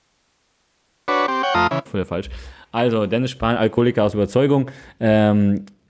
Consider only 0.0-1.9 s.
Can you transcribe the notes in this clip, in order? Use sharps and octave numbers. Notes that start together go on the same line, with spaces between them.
D4 F#4 B4 C#5
C4 G4
C#5 F#5 G5
F2 A3 F4 A#5 D#6
C#3 E3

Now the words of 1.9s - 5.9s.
voll falsch. Also Dennis Spahn, Alkoholiker aus Überzeugung, ähm,